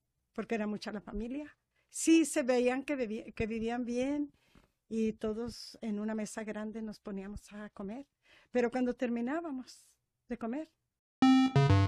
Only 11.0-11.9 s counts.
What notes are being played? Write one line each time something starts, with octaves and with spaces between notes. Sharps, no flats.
C4
C#3
G2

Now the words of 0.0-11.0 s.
porque era mucha la familia. Sí se veían que vivían bien y todos en una mesa grande nos poníamos a comer. Pero cuando terminábamos de comer,